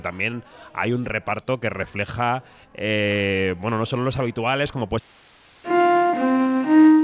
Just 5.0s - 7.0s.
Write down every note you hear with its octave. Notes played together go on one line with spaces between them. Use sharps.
F4
C4
D#4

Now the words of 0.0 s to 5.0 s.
también hay un reparto que refleja, eh, bueno, no solo los habituales, como puede